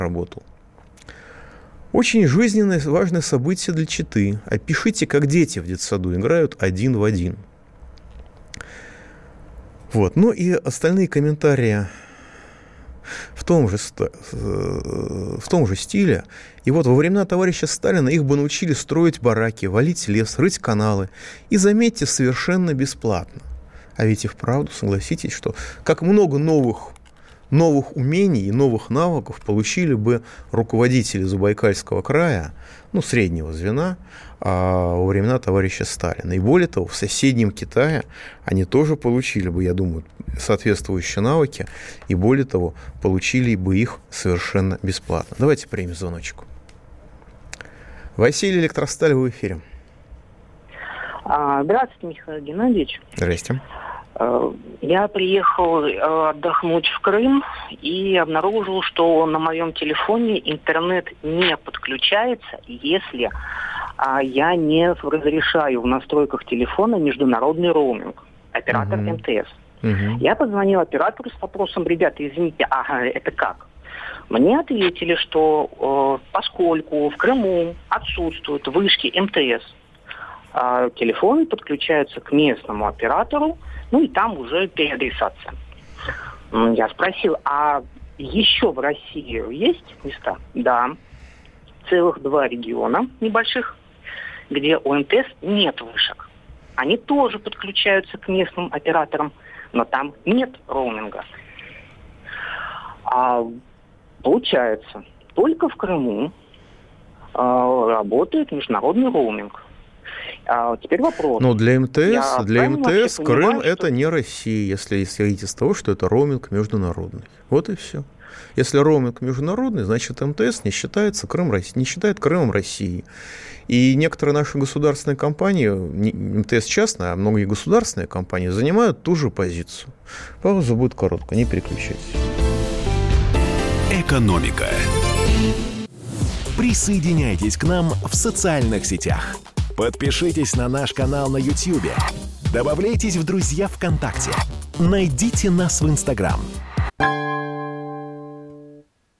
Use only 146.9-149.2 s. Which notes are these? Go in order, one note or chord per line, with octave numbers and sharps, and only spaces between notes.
D3 G5 C6 G#6